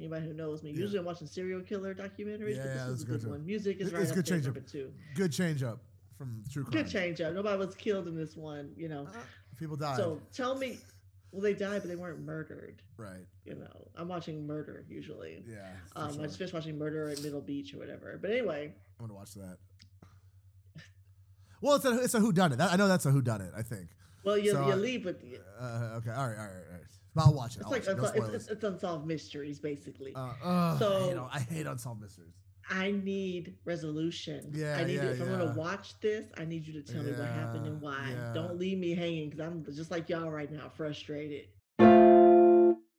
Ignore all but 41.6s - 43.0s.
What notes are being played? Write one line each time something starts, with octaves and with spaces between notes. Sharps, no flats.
A3 F4 C5 D5 E5 F5